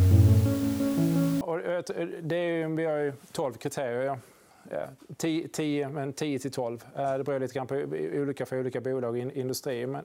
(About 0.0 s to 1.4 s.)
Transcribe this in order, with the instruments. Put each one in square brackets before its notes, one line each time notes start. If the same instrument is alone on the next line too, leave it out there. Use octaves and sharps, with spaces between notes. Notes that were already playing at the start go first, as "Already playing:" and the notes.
Already playing: [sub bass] F#2
[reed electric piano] A2
A3
C#4
A3
C#4
E3
C#4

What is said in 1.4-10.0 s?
Och eh, eh, det är, vi har 12 kriterier. 10, till 12. Eh, det beror lite grann på olika för olika bolag och industrier.